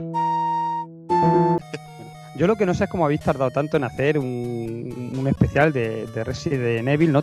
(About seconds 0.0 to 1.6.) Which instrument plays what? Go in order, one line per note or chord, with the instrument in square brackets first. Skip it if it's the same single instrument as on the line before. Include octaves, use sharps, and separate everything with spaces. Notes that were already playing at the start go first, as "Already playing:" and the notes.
Already playing: [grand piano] E3
[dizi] A#5
[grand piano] F3 [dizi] A5
[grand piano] E3
F3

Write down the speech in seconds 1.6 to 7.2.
yo lo que no sé es cómo habéis tardado tanto en hacer un, un especial de, de Resident Evil, ¿no?